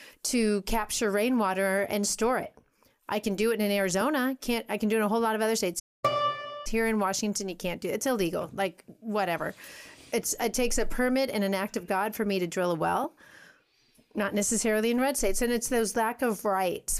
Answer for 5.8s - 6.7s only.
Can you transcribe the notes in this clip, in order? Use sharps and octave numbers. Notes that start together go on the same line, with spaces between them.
D5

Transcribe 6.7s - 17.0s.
Here in Washington, you can't do it. It's illegal. Like whatever. It's it takes a permit and an act of God for me to drill a well. Not necessarily in red states, and it's those lack of rights.